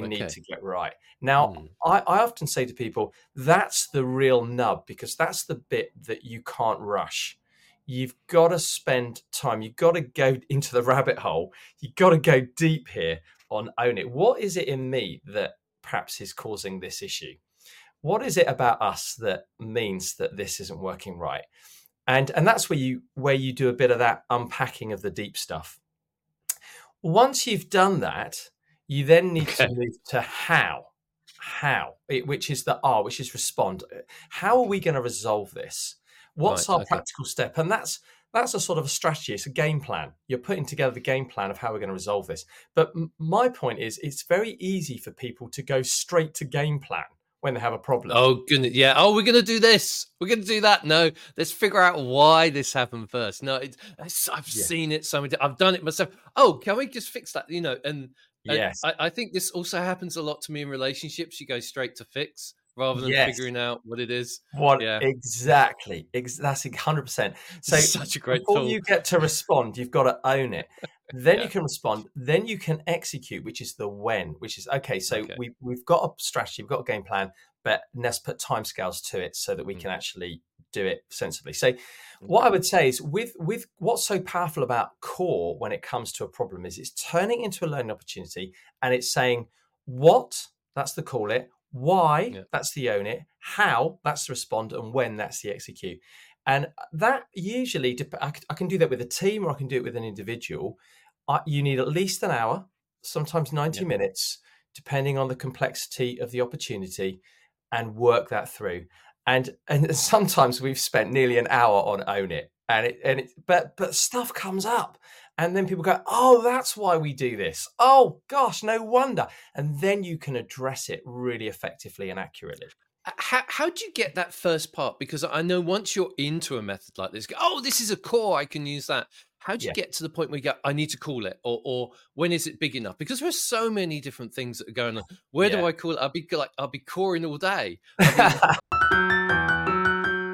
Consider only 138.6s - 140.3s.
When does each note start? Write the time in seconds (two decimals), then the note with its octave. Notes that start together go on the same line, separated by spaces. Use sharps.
138.72 E6
138.81 F#6
138.91 F#3 G6
139.10 A6
139.29 E2 G6
139.48 F#6
139.67 F#3 E6
139.85 F#6
140.04 F#3 G6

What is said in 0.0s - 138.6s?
need to get right now Mm. I, I often say to people, that's the real nub because that's the bit that you can't rush. You've got to spend time. You've got to go into the rabbit hole. You've got to go deep here on own it. What is it in me that perhaps is causing this issue? what is it about us that means that this isn't working right? And and that's where you where you do a bit of that unpacking of the deep stuff. Once you've done that, you then need okay. to move to how. How, it, which is the R, which is respond. How are we going to resolve this? What's right, our okay. practical step? And that's that's a sort of a strategy. It's a game plan. You're putting together the game plan of how we're going to resolve this. But m- my point is, it's very easy for people to go straight to game plan when they have a problem. Oh goodness, yeah. Oh, we're to do this. We're to do that. No, let's figure out why this happened first. No, it, I've yeah. seen it so many. I've done it myself. Oh, can we just fix that? You know, and, and yes, I, I, think this also happens a lot to me in relationships. You go straight to fix rather than yes. figuring out what it is. What yeah. exactly? Ex- that's hundred percent. So such a great before tool. you get to respond, you've got to own it. Then yeah. you can respond. Then you can execute, which is the when. Which is okay. So okay. we we've got a strategy, we've got a game plan, but let's put timescales to it so that we mm. can actually do it sensibly. So what I would say is with with what's so powerful about core when it comes to a problem is it's turning into a learning opportunity and it's saying what that's the call it why, yeah. that's the own it. How, that's the respond. And when, that's the execute. And that usually, I can do that with a team or I can do it with an individual. You need at least an hour, sometimes 90 yeah. minutes, depending on the complexity of the opportunity, and work that through. And and sometimes we've spent nearly an hour on own it, and it and it, but but stuff comes up, and then people go, oh, that's why we do this. Oh, gosh, no wonder. And then you can address it really effectively and accurately. How, how do you get that first part? Because I know once you're into a method like this, go, oh, this is a core, I can use that. How do you yeah. get to the point where you go, I need to call it, or or when is it big enough? Because there's so many different things that are going on. Where yeah. do I call it? I'll be like, I'll be coring all day. I